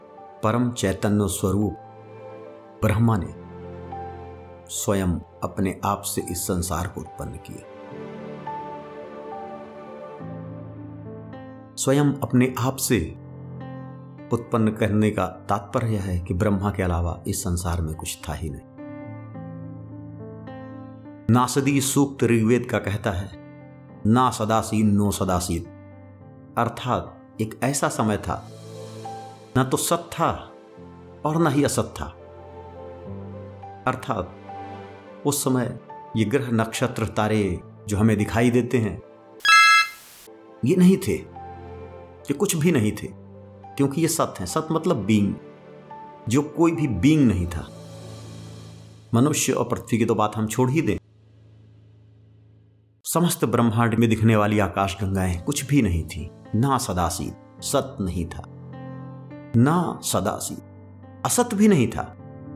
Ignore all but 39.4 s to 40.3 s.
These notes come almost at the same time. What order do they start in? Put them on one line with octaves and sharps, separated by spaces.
G#6 E6 C7